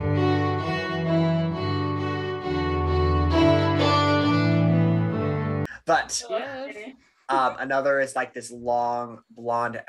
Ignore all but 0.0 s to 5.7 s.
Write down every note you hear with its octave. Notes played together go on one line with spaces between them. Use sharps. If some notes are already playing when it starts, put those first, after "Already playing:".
Already playing: G2 D3
F#4
F#2 E3 F#4
E4
G2 D3 F#4
F#4
E2 D3 F#4
F#4
G2 D3 E4
D4
A2 E3 D4
B3
G2 D3 A3